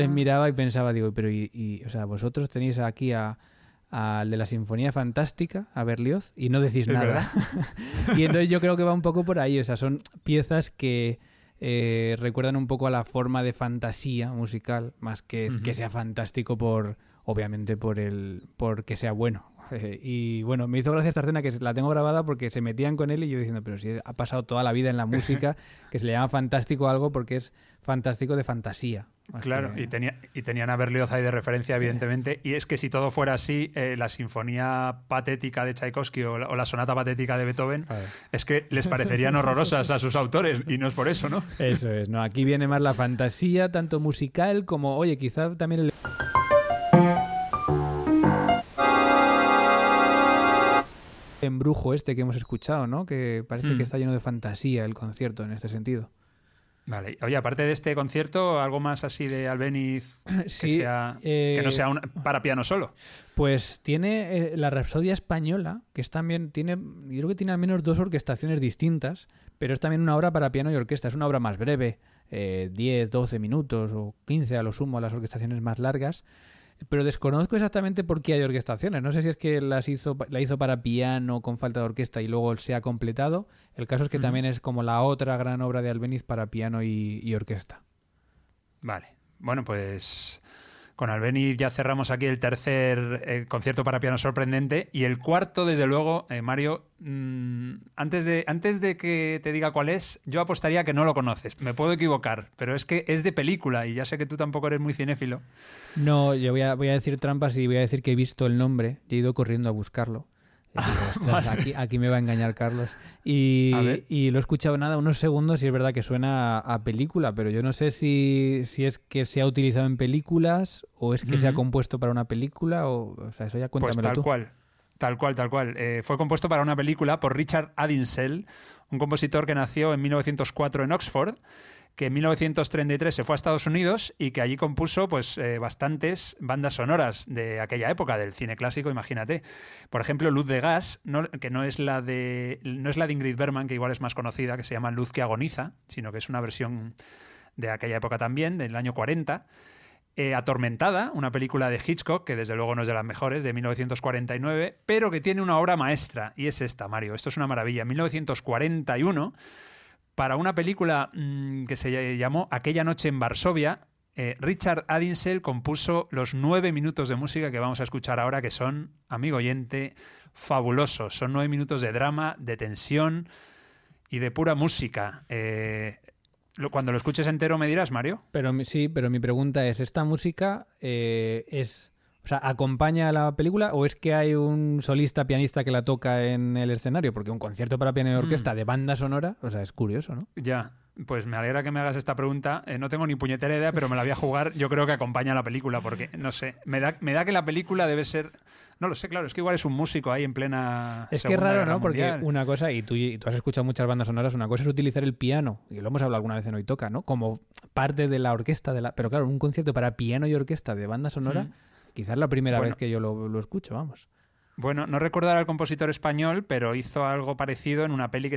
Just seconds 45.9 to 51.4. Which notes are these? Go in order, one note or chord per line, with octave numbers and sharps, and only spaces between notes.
F6
G6
C6
D5
F5
F3
F#5
D6
D2
D#4
G1
F5
G#2 B2 C#4 G4 F5 D#6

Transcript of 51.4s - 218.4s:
embrujo este que hemos escuchado, ¿no? Que parece Hmm. que está lleno de fantasía el concierto en este sentido. Vale. Oye, aparte de este concierto, algo más así de Albeniz que, Sí, sea, eh, que no sea un- para piano solo. Pues tiene eh, la Rapsodia Española, que es también, tiene, yo creo que tiene al menos dos orquestaciones distintas, pero es también una obra para piano y orquesta, es una obra más breve, eh, 10, 12 minutos o 15 a lo sumo, las orquestaciones más largas. Pero desconozco exactamente por qué hay orquestaciones. No sé si es que las hizo, la hizo para piano con falta de orquesta y luego se ha completado. El caso es que también es como la otra gran obra de Albeniz para piano y, y orquesta. Vale. Bueno, pues con Albeniz ya cerramos aquí el tercer eh, concierto para piano sorprendente. Y el cuarto, desde luego, eh, Mario, mm, antes, de, antes de que te diga cuál es, yo apostaría que no lo conoces. Me puedo equivocar, pero es que es de película y ya sé que tú tampoco eres muy cinéfilo. No, yo voy a, voy a decir trampas y voy a decir que he visto el nombre he ido corriendo a buscarlo. Y digo, "Ostras, aquí, aquí me va a engañar Carlos. Y, lo he escuchado nada, unos segundos y es verdad que suena a, película, pero yo no sé si, si es que se ha utilizado en películas o es que se ha compuesto para una película o, o sea, eso ya Pues cuéntamelo tal tú. cual. Tal cual, tal cual. Eh, fue compuesto para una película por Richard Adinsel, un compositor que nació en 1904 en Oxford, que en 1933 se fue a Estados Unidos y que allí compuso pues eh, bastantes bandas sonoras de aquella época del cine clásico, imagínate. Por ejemplo, Luz de gas, que no es la de no es la de Ingrid Bergman, que igual es más conocida, que se llama Luz que agoniza, sino que es una versión de aquella época también, del año 40. Eh, Atormentada, una película de Hitchcock, que desde luego no es de las mejores, de 1949, pero que tiene una obra maestra, y es esta, Mario. Esto es una maravilla. En 1941, para una película mm, que se llamó Aquella noche en Varsovia, eh, Richard Adinsel compuso los nueve minutos de música que vamos a escuchar ahora, que son, amigo oyente, fabulosos. Son nueve minutos de drama, de tensión y de pura música. Eh, cuando lo escuches entero me dirás, Mario. Pero sí, pero mi pregunta es, ¿esta música eh, es, o sea, acompaña a la película o es que hay un solista pianista que la toca en el escenario? Porque un concierto para piano y orquesta de banda sonora, o sea, es curioso, ¿no? Ya, pues me alegra que me hagas esta pregunta. Eh, no tengo ni puñetera idea, pero me la voy a jugar. Yo creo que acompaña a la película, porque no sé, me da, me da que la película debe ser. No lo sé, claro, es que igual es un músico ahí en plena. Es que Segunda raro, ¿no? Porque una cosa, y tú, y tú has escuchado muchas bandas sonoras, una cosa es utilizar el piano, y lo hemos hablado alguna vez en Hoy Toca, ¿no? Como parte de la orquesta, de la pero claro, un concierto para piano y orquesta de banda sonora. Quizás la primera Bueno. vez que yo lo, lo escucho, vamos. Bueno, no recuerdo ahora al compositor español, pero hizo algo parecido en una peli que